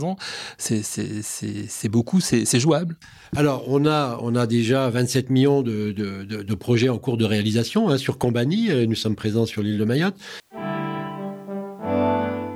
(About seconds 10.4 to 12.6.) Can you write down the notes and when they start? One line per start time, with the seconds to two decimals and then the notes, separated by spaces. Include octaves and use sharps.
10.53 D3 G3 A3 E4 G4
11.16 G3
11.48 G3
11.79 G2 E3 A3 B3 D4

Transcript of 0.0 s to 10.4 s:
ans, c'est beaucoup, c'est jouable? Alors on a, on a déjà 27 millions de, de, de, de projets en cours de réalisation hein, sur Combani, euh, nous sommes présents sur l'île de Mayotte.